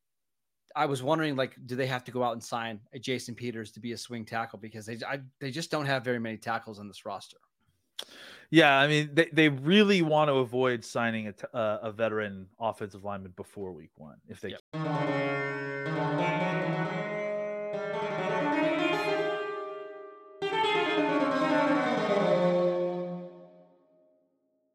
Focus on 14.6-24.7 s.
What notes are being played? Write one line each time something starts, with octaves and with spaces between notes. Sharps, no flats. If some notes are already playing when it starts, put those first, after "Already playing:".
D#3
D3
C#3
C#3
D#3
D3
D#3
F3
F#3
E3
E3
F#3
G#3
G3
A3
G#3
G3
F#3
A3
D4
D#4
E4
F4
G#4
G4
G4
A4
G#4
F4
D#4
D4
C#4
C4
C4
D#4
D4
C#4
C4
B3
A#3
G#3
G3
F3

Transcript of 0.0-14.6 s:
I was wondering, like, do they have to go out and sign a Jason Peters to be a swing tackle because they I, they just don't have very many tackles on this roster. Yeah, I mean, they, they really want to avoid signing a, uh, a veteran offensive lineman before week one if they yep.